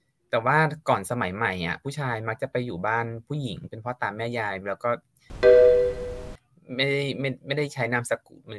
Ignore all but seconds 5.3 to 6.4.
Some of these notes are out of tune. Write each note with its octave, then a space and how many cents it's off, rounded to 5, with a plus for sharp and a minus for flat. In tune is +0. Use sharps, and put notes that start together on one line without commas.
G4 +0 B4 +0 D#5 +5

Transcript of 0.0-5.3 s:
แต่ว่าก่อนสมัยใหม่อะผู้ชายมักจะไปอยู่บ้านผู้หญิง เป็นพ่อตาแม่ยายแล้วก็